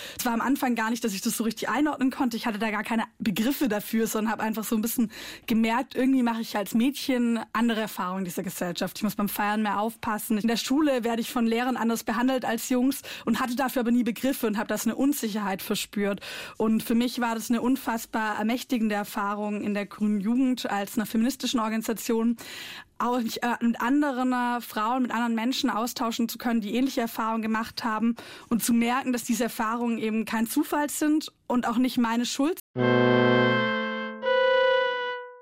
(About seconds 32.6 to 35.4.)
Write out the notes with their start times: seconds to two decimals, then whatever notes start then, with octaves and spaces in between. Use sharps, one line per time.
32.77 B2 A3 C5
34.24 B4 C5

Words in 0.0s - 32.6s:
Es war am Anfang gar nicht, dass ich das so richtig einordnen konnte. Ich hatte da gar keine Begriffe dafür, sondern habe einfach so ein bisschen gemerkt, irgendwie mache ich als Mädchen andere Erfahrungen dieser Gesellschaft. Ich muss beim Feiern mehr aufpassen. In der Schule werde ich von Lehrern anders behandelt als Jungs und hatte dafür aber nie Begriffe und habe das eine Unsicherheit verspürt. Und für mich war das eine unfassbar ermächtigende Erfahrung in der Grünen Jugend als einer feministischen Organisation, auch äh, mit anderen äh, Frauen, mit anderen Menschen austauschen zu können, die ähnliche Erfahrungen gemacht haben und zu merken, dass diese Erfahrungen eben kein Zufall sind und auch nicht meine Schuld